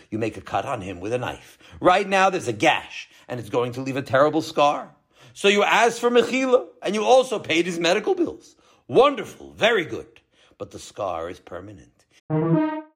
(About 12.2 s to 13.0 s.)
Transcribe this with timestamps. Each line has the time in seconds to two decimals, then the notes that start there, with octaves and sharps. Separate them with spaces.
12.30 D#3
12.41 E3
12.53 D#4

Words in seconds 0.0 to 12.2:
You make a cut on him with a knife. Right now there's a gash, and it's going to leave a terrible scar. So you ask for Mechila, and you also paid his medical bills. Wonderful, very good. But the scar is permanent.